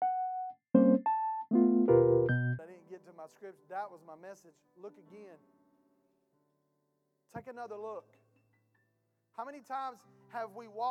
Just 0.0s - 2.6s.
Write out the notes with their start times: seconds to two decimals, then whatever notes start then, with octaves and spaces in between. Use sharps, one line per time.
0.02 F#5
0.74 G3 A#3 C4 C#4 C5
1.06 A5
1.51 A3 B3 F4
1.88 D#2 B2 F4 G4 A#4 B4
2.29 B2 G6